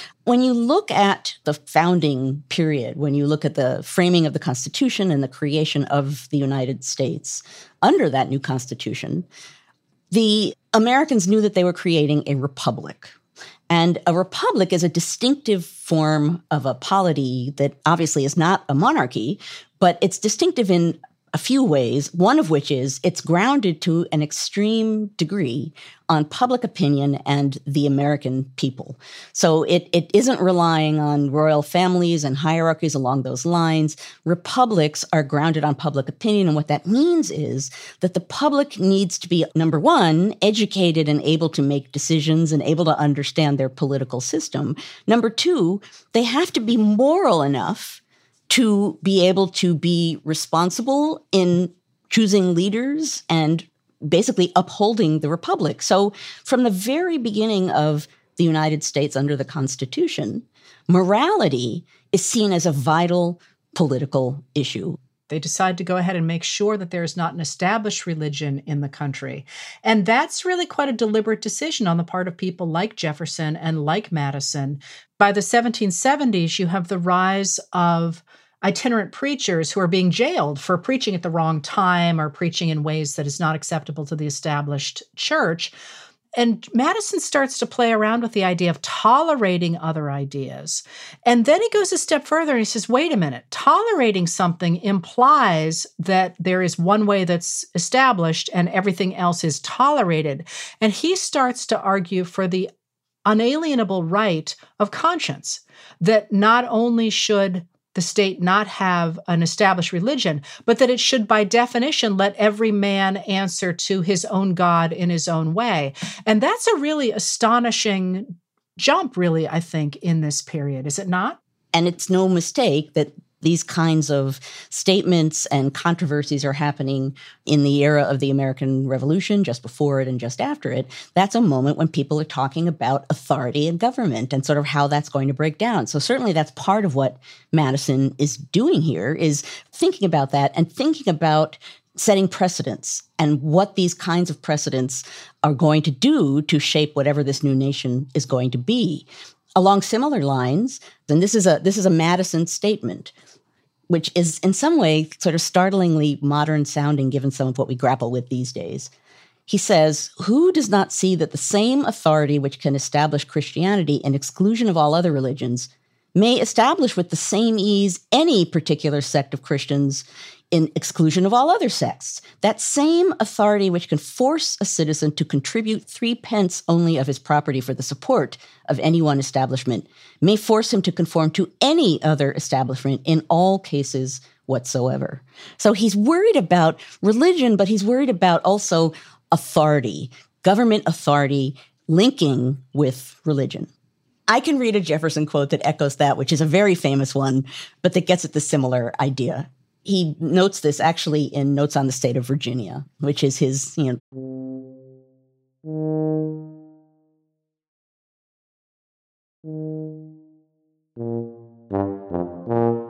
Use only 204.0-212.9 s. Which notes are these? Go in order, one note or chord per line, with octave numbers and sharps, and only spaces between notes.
C3
D#3
D#3
A#2
G2
F2
A#2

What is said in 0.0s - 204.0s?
When you look at the founding period, when you look at the framing of the Constitution and the creation of the United States under that new Constitution, the Americans knew that they were creating a republic. And a republic is a distinctive form of a polity that obviously is not a monarchy, but it's distinctive in a few ways, one of which is it's grounded to an extreme degree on public opinion and the American people. So it, it isn't relying on royal families and hierarchies along those lines. Republics are grounded on public opinion. And what that means is that the public needs to be, number one, educated and able to make decisions and able to understand their political system. Number two, they have to be moral enough to be able to be responsible in choosing leaders and basically upholding the republic. So from the very beginning of the United States under the Constitution, morality is seen as a vital political issue. They decide to go ahead and make sure that there is not an established religion in the country. And that's really quite a deliberate decision on the part of people like Jefferson and like Madison. By the 1770s, you have the rise of itinerant preachers who are being jailed for preaching at the wrong time or preaching in ways that is not acceptable to the established church. And Madison starts to play around with the idea of tolerating other ideas. And then he goes a step further and he says, wait a minute, tolerating something implies that there is one way that's established and everything else is tolerated. And he starts to argue for the unalienable right of conscience, that not only should the state not have an established religion, but that it should, by definition, let every man answer to his own God in his own way. And that's a really astonishing jump, really, I think, in this period, is it not? And it's no mistake that these kinds of statements and controversies are happening in the era of the American Revolution, just before it and just after it, that's a moment when people are talking about authority and government and sort of how that's going to break down. So certainly that's part of what Madison is doing here is thinking about that and thinking about setting precedents and what these kinds of precedents are going to do to shape whatever this new nation is going to be. Along similar lines, and this is a this is a Madison statement which is in some way sort of startlingly modern sounding given some of what we grapple with these days. He says, Who does not see that the same authority which can establish Christianity in exclusion of all other religions may establish with the same ease any particular sect of Christians in exclusion of all other sects. That same authority which can force a citizen to contribute three pence only of his property for the support of any one establishment may force him to conform to any other establishment in all cases whatsoever. So he's worried about religion, but he's worried about also authority, government authority linking with religion. I can read a Jefferson quote that echoes that, which is a very famous one, but that gets at the similar idea. He notes this actually in Notes on the State of Virginia, which is his you